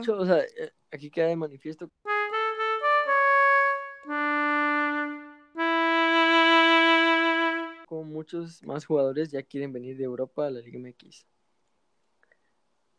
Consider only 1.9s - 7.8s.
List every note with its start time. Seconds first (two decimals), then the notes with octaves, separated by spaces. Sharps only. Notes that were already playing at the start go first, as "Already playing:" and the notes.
2.07 G#4
2.33 A4
2.58 A4
2.83 D5
3.08 C#5
4.08 D4
5.58 E4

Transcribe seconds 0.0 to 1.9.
hecho, o sea, eh, aquí queda de manifiesto